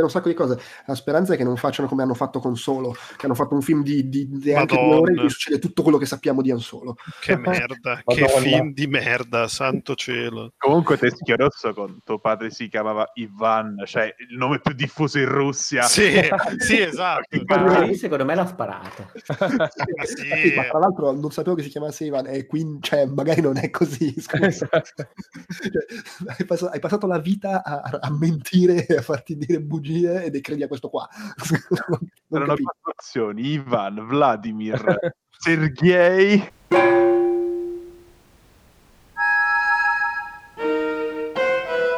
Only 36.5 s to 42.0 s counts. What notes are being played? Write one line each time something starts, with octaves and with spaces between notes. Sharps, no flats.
F4 C#5 G5
G#5 A#5 E6 G#6
D#4 A#4
C5 F#5
B4 E5